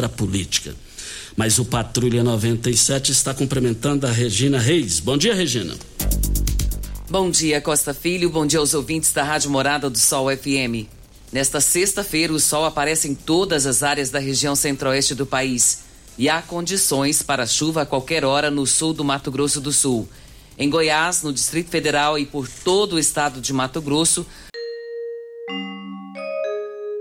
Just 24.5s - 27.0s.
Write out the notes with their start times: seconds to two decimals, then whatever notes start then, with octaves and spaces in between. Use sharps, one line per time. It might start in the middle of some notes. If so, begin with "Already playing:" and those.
24.54 A#4
25.48 G3 C#4
26.15 C#5 D#5 D#6
26.44 G#4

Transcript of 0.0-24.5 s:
a política. Mas o Patrulha 97 está cumprimentando a Regina Reis. Bom dia, Regina. Bom dia, Costa Filho. Bom dia aos ouvintes da Rádio Morada do Sol FM. Nesta sexta-feira, o sol aparece em todas as áreas da região centro-oeste do país e há condições para chuva a qualquer hora no sul do Mato Grosso do Sul. Em Goiás, no Distrito Federal e por todo o estado de Mato Grosso,